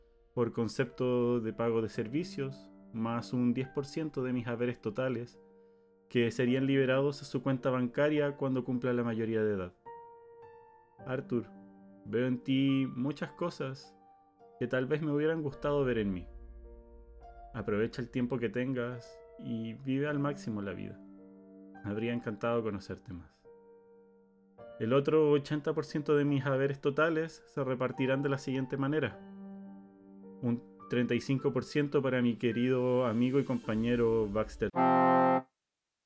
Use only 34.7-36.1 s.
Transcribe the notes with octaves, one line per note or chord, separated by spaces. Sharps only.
C3 F3 C4